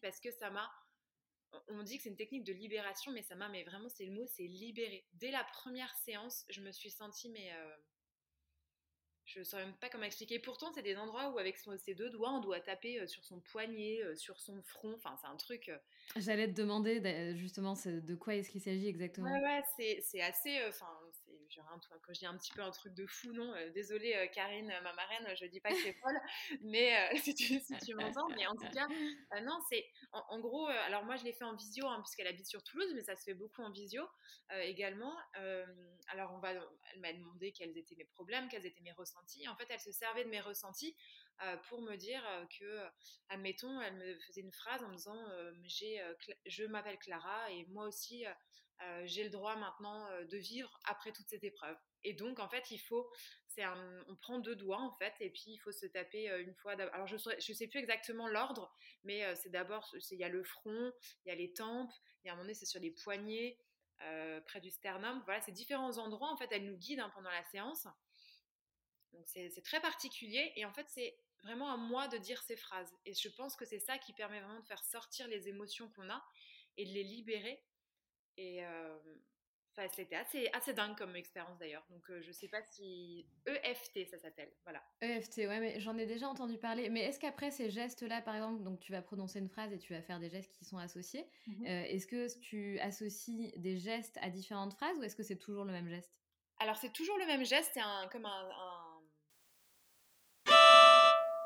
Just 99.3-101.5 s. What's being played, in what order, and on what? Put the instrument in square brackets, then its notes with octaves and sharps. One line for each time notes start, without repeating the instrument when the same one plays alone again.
[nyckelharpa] D5 E5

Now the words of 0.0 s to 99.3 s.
parce que ça m'a on dit que c'est une technique de libération, mais ça m'a, mais vraiment, c'est le mot, c'est libérer. Dès la première séance, je me suis sentie, mais je ne saurais même pas comment expliquer. Pourtant, c'est des endroits où, avec ses deux doigts, on doit taper euh, sur son poignet, euh, sur son front. Enfin, c'est un truc. Euh, J'allais te demander justement de quoi est-ce qu'il s'agit exactement? Ouais, ouais, c'est assez. Enfin, c'est quand je dis un petit peu un truc de fou, non Désolée, Karine, ma marraine, je dis pas que c'est folle, mais si tu, m'entends. Mais en tout cas, non, c'est. En, gros, alors moi, je l'ai fait en visio, hein, puisqu'elle habite sur Toulouse, mais ça se fait beaucoup en visio également. alors, on va, elle m'a demandé quels étaient mes problèmes, quels étaient mes ressentis en fait, elle se servait de mes ressentis euh, pour me dire euh, que, admettons, elle me faisait une phrase en me disant euh, j'ai, Je m'appelle Clara et moi aussi, j'ai le droit maintenant de vivre après toute cette épreuve. Et donc, en fait, il faut, c'est on prend deux doigts, en fait, et puis il faut se taper une fois. Alors, je ne sais plus exactement l'ordre, mais c'est d'abord, il y a le front, il y a les tempes, il y a un moment donné, c'est sur les poignets, près du sternum. Voilà, c'est différents endroits, en fait, elle nous guide hein, pendant la séance. Donc c'est très particulier et en fait c'est vraiment à moi de dire ces phrases. Et je pense que c'est ça qui permet vraiment de faire sortir les émotions qu'on a et de les libérer. Et euh, c'était assez, assez dingue comme expérience d'ailleurs. Donc je euh, je sais pas si EFT ça s'appelle. Voilà. EFT, ouais, mais j'en ai déjà entendu parler. Mais est-ce qu'après ces gestes-là, par exemple, donc tu vas prononcer une phrase et tu vas faire des gestes qui sont associés, mmh euh, est-ce que tu associes des gestes à différentes phrases ou est-ce que c'est toujours le même geste? Alors c'est toujours le même geste, c'est un, comme un,